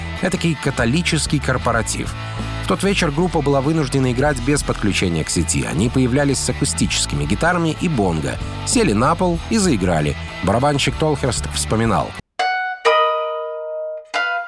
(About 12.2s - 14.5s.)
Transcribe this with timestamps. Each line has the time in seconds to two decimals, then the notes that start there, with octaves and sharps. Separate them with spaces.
12.39 F#5
12.85 A#4 D#5 B5 D#6
14.14 B4 F5